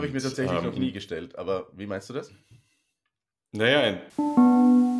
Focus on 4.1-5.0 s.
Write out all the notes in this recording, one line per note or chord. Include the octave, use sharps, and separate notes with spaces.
D4
B3